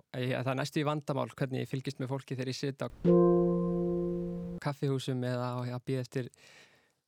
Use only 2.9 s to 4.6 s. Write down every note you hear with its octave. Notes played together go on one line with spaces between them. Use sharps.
F3 F4 A#4 C5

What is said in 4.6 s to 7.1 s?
kaffihúsum eða eftir uh,